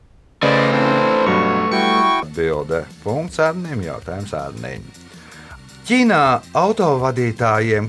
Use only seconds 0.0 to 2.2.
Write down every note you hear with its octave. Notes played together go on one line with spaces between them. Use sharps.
C#3 A3 B4 C5 D5 D#5
C4 D4 E4 C5
G2 B2 F#3 C#5
G3 E4 F#4 G5 C#6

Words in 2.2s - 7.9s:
atbilde. Punkts Arnim, jautājums Arnim. Ķīnā autovadītājiem,